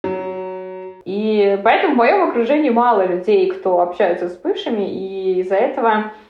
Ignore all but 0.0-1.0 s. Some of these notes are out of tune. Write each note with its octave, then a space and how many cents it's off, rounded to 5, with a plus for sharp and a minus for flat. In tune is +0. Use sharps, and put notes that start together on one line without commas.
F#3 +10